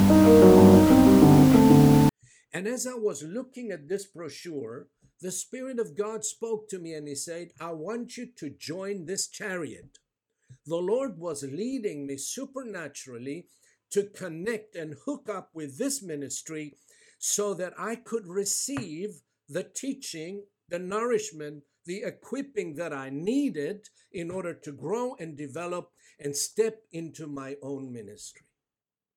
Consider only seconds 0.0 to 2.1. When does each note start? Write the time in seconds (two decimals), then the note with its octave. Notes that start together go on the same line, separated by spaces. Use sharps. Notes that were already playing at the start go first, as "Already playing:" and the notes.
Already playing: G2
0.10 D#4
0.26 A#3
0.42 F#3
0.58 G2
0.74 D#4
0.90 C4
1.06 G3
1.22 D3
1.38 C4
1.54 A3
1.70 D3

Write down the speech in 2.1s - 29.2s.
And as I was looking at this brochure, the Spirit of God spoke to me and he said, I want you to join this chariot. The Lord was leading me supernaturally to connect and hook up with this ministry so that I could receive the teaching, the nourishment, the equipping that I needed in order to grow and develop and step into my own ministry.